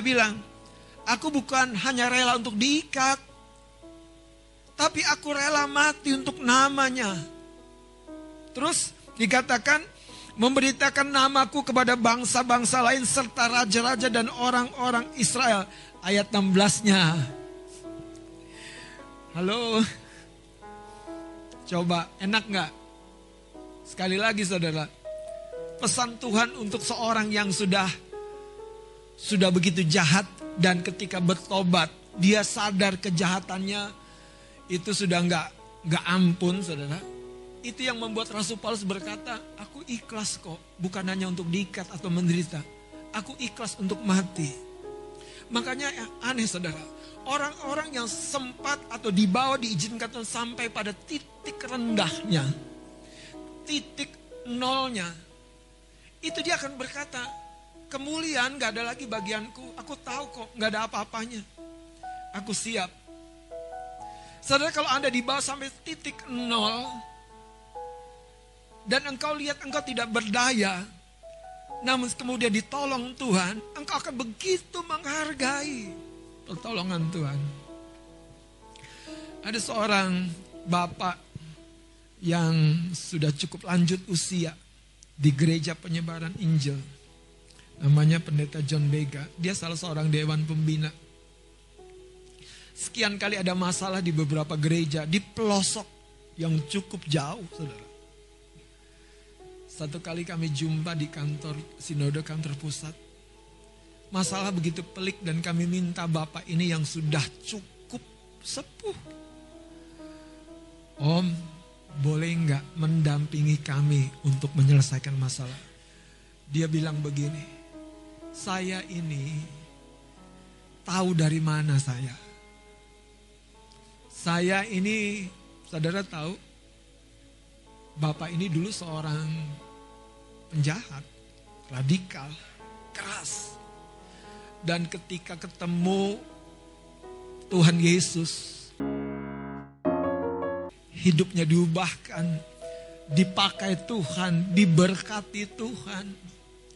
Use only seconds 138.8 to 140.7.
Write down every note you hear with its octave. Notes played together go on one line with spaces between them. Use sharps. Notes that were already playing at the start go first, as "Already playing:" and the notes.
Already playing: C#2 C#3 G#3 C#4
F2 F3 C#4 D#5
C#5
A#4
C#5